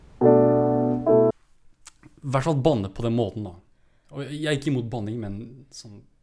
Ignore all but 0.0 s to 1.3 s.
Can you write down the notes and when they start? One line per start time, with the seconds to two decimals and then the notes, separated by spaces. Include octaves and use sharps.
0.21 B2 A3 D4
1.06 B2 A3 E4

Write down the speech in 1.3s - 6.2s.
I hvert fall banne på den måten, da. Og jeg er ikke imot banning, men sånn